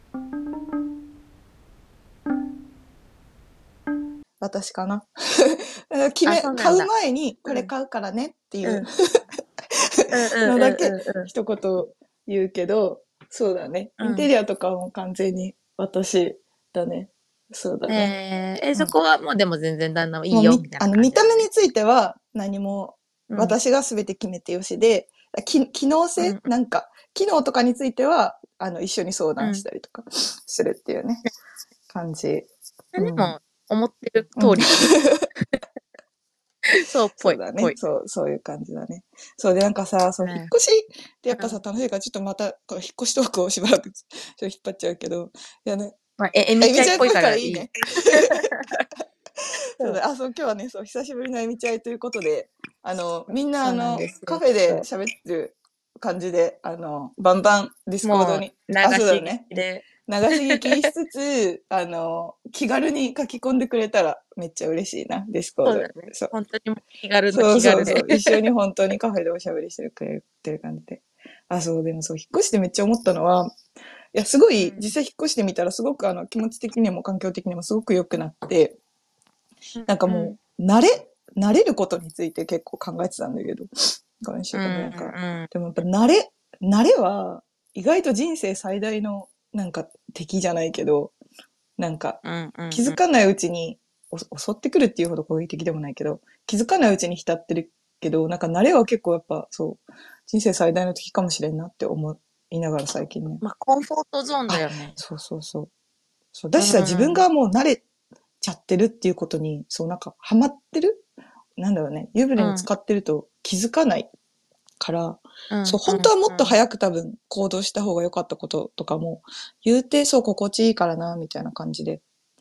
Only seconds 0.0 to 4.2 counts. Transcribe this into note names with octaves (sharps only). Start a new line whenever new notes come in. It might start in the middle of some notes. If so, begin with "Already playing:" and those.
C4
D4
D4
D#4
D#4
D4
D4
C4
D4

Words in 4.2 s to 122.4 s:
私かな。決め、あそうなんだ。買う前に、これ買うからねっていう、うん。の のだけ一言言うけど、そうだね。うん。インテリアとかはもう完全に私だね。そうだね。えー、え、そこはもうでも全然旦那はいもいうよみたいあの見た目については何もうん。私が全て決めてよしで、き機能性、うん。なんか、機能とかについては、あの、一緒に相談したりとかするっていうね、感じ。でも、思ってる通り。そうっぽい。そうだ。ねそう、そういう感じだね。そうで、なんかさ、そう、ね引っ越しってやっぱさ、楽しいから、ちょっとまた、この引っ越しトークをしばらく、 ちょっと引っ張っちゃうけど、いやね、まあ、え、えみちゃんっぽいからいい。ね。そうだ、あ、そう、今日はね、そう、久しぶりのえみちゃいということで、あの、みんな、あのカフェで喋ってる感じで、あの、バンバンディスコードに流しねで。流し聞きしつつ、 あの、気軽に書き込んでくれたらめっちゃ嬉しいな、ディスコードそうだね。そう本当に気軽そうそうそう。で。一緒に本当にカフェでおしゃべりしてくれてる感じで。あ、そう、でもそう、引っ越してめっちゃ思ったのは、いや、すごい、うん実際引っ越してみたらすごくあの、気持ち的にも環境的にもすごく良くなって、なんかもう、慣れ、慣れることについて結構考えてたんだけど、今週うん、うん、かなんか。うん。でもやっぱ慣れ、慣れは、意外と人生最大の、なんか敵じゃないけど、なんか。気づかないうちに、お襲ってくるっていうほど攻撃的でもないけど、気づかないうちに浸ってるけど、なんか慣れは結構やっぱそう、人生最大の敵かもしれんなって思いながら最近ね。まあ、コンフォートゾーンだよね。そうそうそう。そう。だしさ、うん自分がもう慣れちゃってるっていうことに、そうなんかハマってるなんだろうね。湯船に浸かってると気づかないから、うんそう、本当はもっとい。早く多分行動した方が良かったこととかも、言うてそう心地いいからな、みたいな感じで、